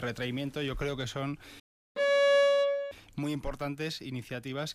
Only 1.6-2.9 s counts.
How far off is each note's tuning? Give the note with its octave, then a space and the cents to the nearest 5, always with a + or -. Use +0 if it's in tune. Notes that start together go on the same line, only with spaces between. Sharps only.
C#5 +25